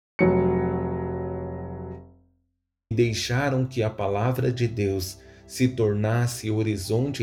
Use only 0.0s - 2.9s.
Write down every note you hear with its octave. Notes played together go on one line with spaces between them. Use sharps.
F1 F#3 C#7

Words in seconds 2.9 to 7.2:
deixaram que a palavra de Deus se tornasse horizonte